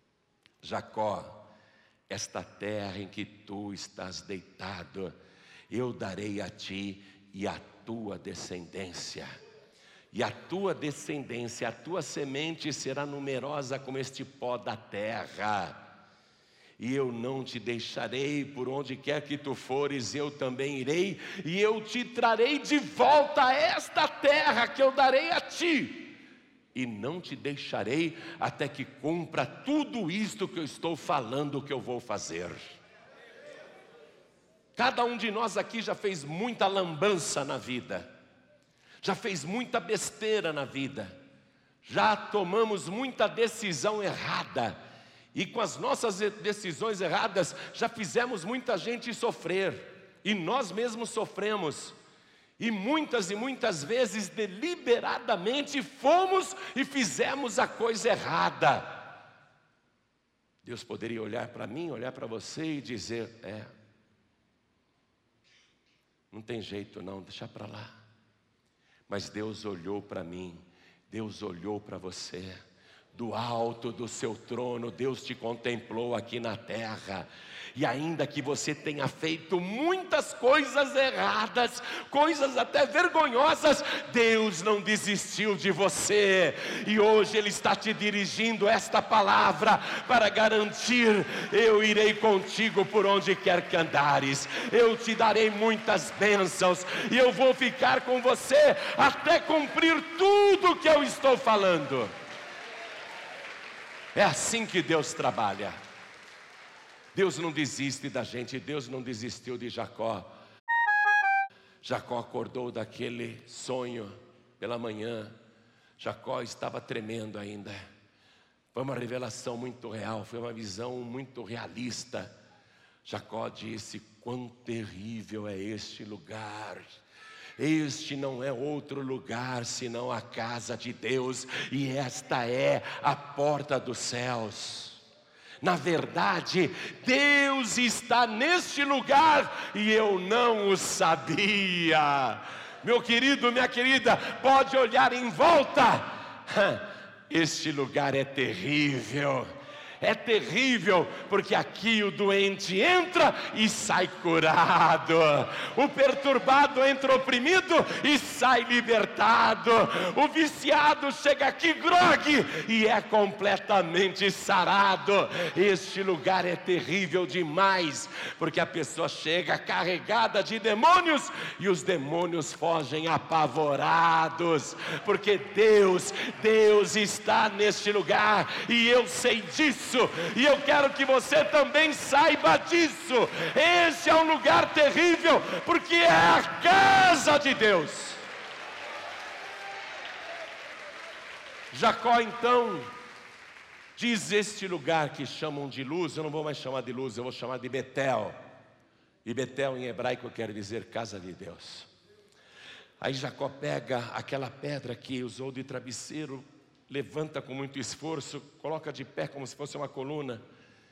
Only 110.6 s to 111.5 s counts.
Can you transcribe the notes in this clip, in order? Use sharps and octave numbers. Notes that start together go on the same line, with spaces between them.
A#5
G#5
G#5
G5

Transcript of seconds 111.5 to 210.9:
Jacó acordou daquele sonho pela manhã. Jacó estava tremendo ainda. Foi uma revelação muito real, foi uma visão muito realista. Jacó disse: Quão terrível é este lugar! Este não é outro lugar senão a casa de Deus, e esta é a porta dos céus. Na verdade, Deus está neste lugar e eu não o sabia. Meu querido, minha querida, pode olhar em volta. Este lugar é terrível é terrível, porque aqui o doente entra e sai curado, o perturbado entra oprimido e sai libertado, o viciado chega aqui grogue e é completamente sarado. Este lugar é terrível demais, porque a pessoa chega carregada de demônios e os demônios fogem apavorados, porque Deus, Deus está neste lugar e eu sei disso disso, e eu quero que você também saiba disso. Esse é um lugar terrível, porque é a casa de Deus. Jacó então diz este lugar que chamam de luz, eu não vou mais chamar de luz, eu vou chamar de Betel. E Betel em hebraico quer dizer casa de Deus. Aí Jacó pega aquela pedra que usou de travesseiro levanta com muito esforço, coloca de pé como se fosse uma coluna.